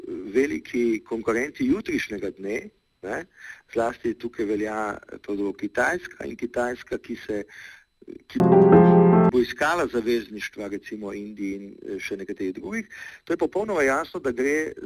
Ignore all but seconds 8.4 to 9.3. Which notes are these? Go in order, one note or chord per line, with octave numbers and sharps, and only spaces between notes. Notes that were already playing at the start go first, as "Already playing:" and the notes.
Already playing: C3 F3 F#3 G#3 F#4 G#4
G3 G4
F3 G#3 G#4
A3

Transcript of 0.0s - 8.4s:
veliki konkurenti jutrišnjega dne, Ne? Zlasti tukaj velja pravzaprav Kitajska in Kitajska, ki, se, ki